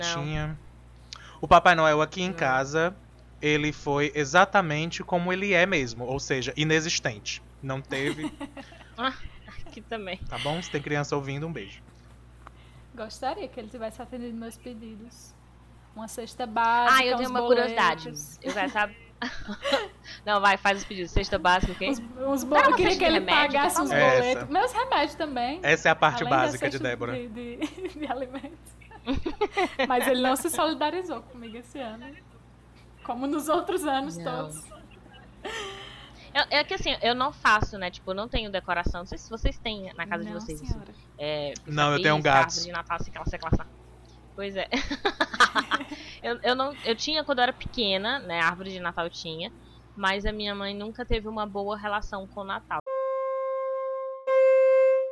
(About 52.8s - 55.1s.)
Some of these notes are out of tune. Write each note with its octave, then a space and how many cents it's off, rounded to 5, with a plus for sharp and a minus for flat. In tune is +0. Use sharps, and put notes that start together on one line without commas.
C5 +25
C5 +15